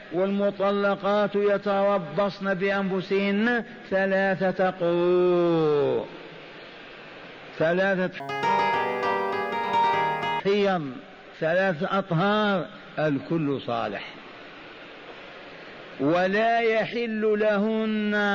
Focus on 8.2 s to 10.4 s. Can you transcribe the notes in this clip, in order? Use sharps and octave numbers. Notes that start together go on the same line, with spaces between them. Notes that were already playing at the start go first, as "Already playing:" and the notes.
Already playing: C#3
G#4
E3 G3 A#4
G#4
B2 G4
G3 A#3 G4
A#2 G#4
A#4
G3 A#3
A#4
G4
D#3 G#4
A#3 G#4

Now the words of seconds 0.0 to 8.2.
والمطلقات يتربصن بأنفسهن ثلاثة قروء. ثلاثة